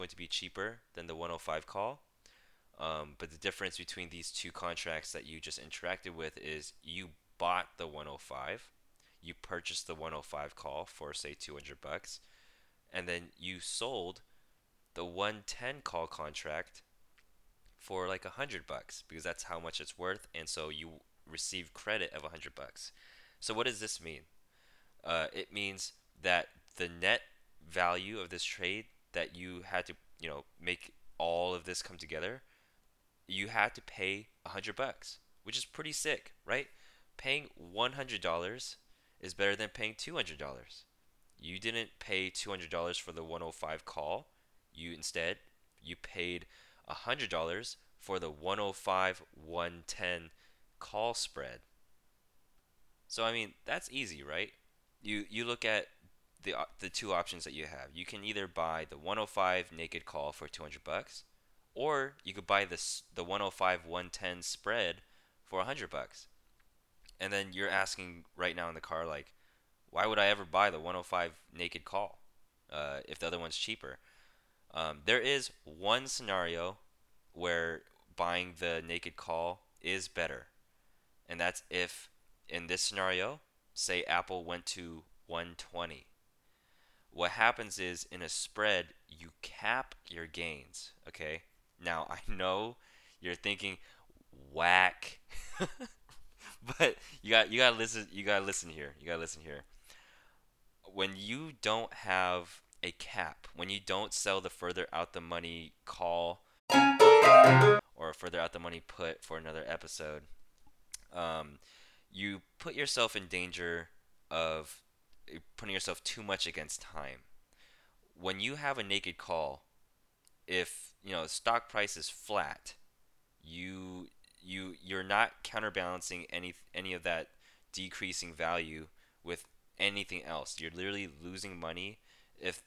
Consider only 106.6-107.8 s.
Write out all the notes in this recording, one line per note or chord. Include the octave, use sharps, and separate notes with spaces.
C#4 G#5 A#5
D4 A4 A#4
C4 D#4 E5 F5
C3 F3
G#3